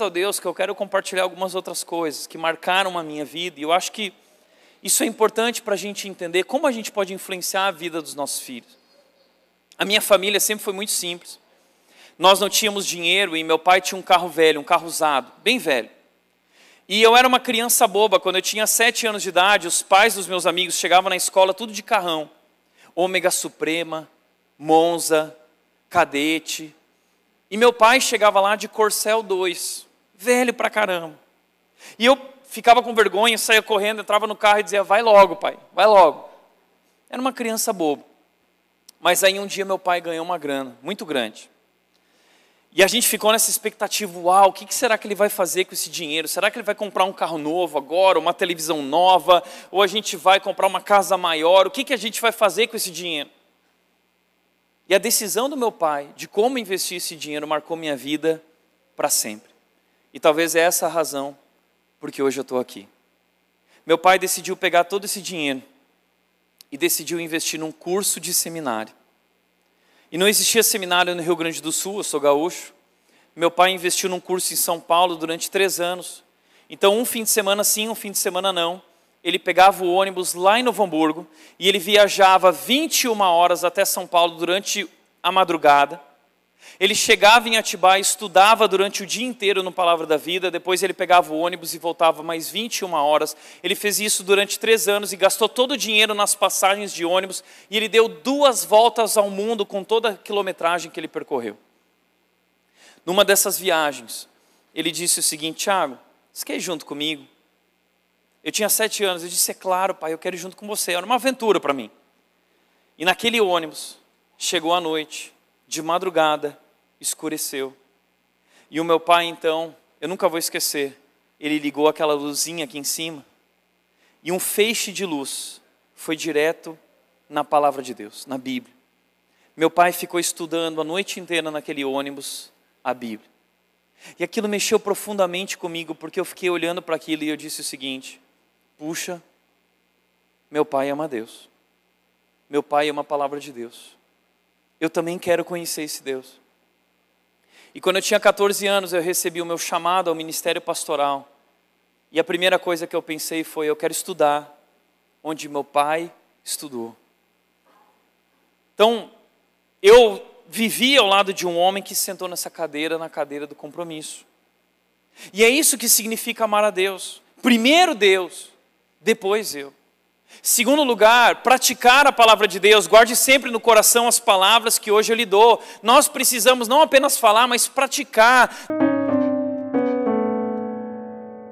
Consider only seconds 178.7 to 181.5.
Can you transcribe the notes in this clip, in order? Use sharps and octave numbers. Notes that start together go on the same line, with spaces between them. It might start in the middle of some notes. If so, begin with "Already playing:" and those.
Already playing: D#4
C#4 D#4
C4 D4
B3 C#4
A3 B3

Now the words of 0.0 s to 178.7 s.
a Deus, que eu quero compartilhar algumas outras coisas que marcaram a minha vida. E eu acho que isso é importante para a gente entender como a gente pode influenciar a vida dos nossos filhos. A minha família sempre foi muito simples. Nós não tínhamos dinheiro e meu pai tinha um carro velho, um carro usado, bem velho. E eu era uma criança boba, quando eu tinha sete anos de idade, os pais dos meus amigos chegavam na escola tudo de carrão. Ômega Suprema, Monza, Cadete. E meu pai chegava lá de Corcel 2, velho pra caramba. E eu ficava com vergonha, saía correndo, entrava no carro e dizia: Vai logo, pai, vai logo. Era uma criança boba. Mas aí um dia meu pai ganhou uma grana muito grande. E a gente ficou nessa expectativa, uau, o que será que ele vai fazer com esse dinheiro? Será que ele vai comprar um carro novo agora, uma televisão nova? Ou a gente vai comprar uma casa maior? O que, que a gente vai fazer com esse dinheiro? E a decisão do meu pai de como investir esse dinheiro marcou minha vida para sempre. E talvez é essa a razão porque hoje eu estou aqui. Meu pai decidiu pegar todo esse dinheiro e decidiu investir num curso de seminário. E não existia seminário no Rio Grande do Sul, eu sou gaúcho. Meu pai investiu num curso em São Paulo durante três anos. Então, um fim de semana sim, um fim de semana não. Ele pegava o ônibus lá em Novo Hamburgo e ele viajava 21 horas até São Paulo durante a madrugada ele chegava em Atibaia, estudava durante o dia inteiro no Palavra da Vida, depois ele pegava o ônibus e voltava mais 21 horas. Ele fez isso durante três anos e gastou todo o dinheiro nas passagens de ônibus e ele deu duas voltas ao mundo com toda a quilometragem que ele percorreu. Numa dessas viagens, ele disse o seguinte: Tiago, você quer ir junto comigo? Eu tinha sete anos, eu disse: É claro, pai, eu quero ir junto com você. Era uma aventura para mim. E naquele ônibus, chegou a noite, de madrugada, escureceu. E o meu pai, então, eu nunca vou esquecer, ele ligou aquela luzinha aqui em cima, e um feixe de luz foi direto na palavra de Deus, na Bíblia. Meu pai ficou estudando a noite inteira naquele ônibus a Bíblia. E aquilo mexeu profundamente comigo, porque eu fiquei olhando para aquilo e eu disse o seguinte: puxa, meu pai ama Deus. Meu pai ama a palavra de Deus. Eu também quero conhecer esse Deus. E quando eu tinha 14 anos, eu recebi o meu chamado ao ministério pastoral. E a primeira coisa que eu pensei foi: eu quero estudar onde meu pai estudou. Então, eu vivi ao lado de um homem que sentou nessa cadeira, na cadeira do compromisso. E é isso que significa amar a Deus. Primeiro Deus, depois eu. Segundo lugar, praticar a palavra de Deus. Guarde sempre no coração as palavras que hoje eu lhe dou. Nós precisamos não apenas falar, mas praticar.